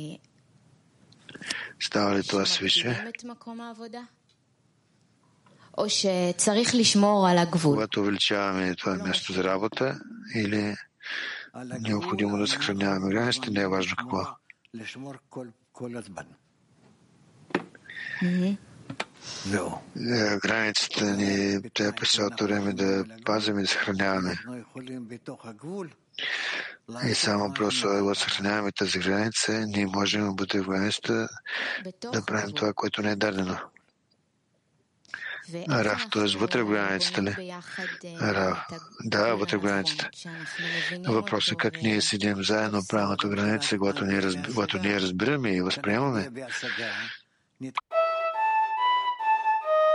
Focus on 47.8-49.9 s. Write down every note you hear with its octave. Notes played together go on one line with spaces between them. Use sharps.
E5
A5
B5
A5
D#5